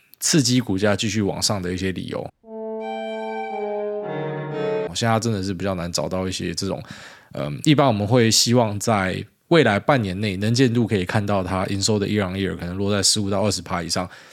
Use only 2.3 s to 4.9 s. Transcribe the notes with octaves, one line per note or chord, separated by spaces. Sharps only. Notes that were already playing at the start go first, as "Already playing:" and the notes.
A3
G5
G#3
D3 D#3 F#3
C#3 F#3 D#4 A4